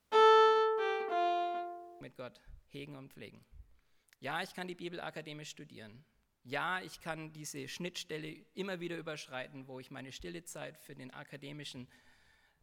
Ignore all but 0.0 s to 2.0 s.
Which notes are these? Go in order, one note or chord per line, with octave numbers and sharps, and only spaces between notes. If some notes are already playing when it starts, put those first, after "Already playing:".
A4
G4
F4